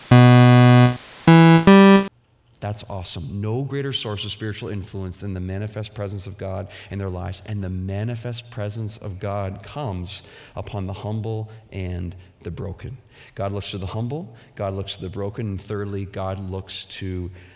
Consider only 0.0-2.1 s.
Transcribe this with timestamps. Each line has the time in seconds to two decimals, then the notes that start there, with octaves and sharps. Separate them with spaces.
0.11 B2
1.28 E3
1.67 G3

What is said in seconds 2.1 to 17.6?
That's awesome. No greater source of spiritual influence than the manifest presence of God in their lives. And the manifest presence of God comes upon the humble and the broken. God looks to the humble, God looks to the broken, and thirdly, God looks to